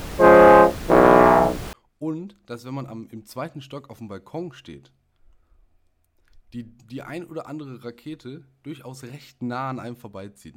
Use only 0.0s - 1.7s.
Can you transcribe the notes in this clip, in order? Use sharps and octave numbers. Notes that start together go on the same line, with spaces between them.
F3 G#3 C#4 C5
B1 E3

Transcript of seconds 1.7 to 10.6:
und dass wenn man am, im zweiten Stock auf dem Balkon steht, die, die ein oder andere Rakete durchaus recht nah an einem vorbeizieht.